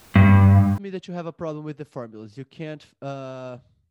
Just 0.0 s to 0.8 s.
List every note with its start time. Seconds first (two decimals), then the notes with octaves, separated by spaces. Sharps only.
0.16 G2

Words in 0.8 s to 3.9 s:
me that you have a problem with the formulas. You can't uh,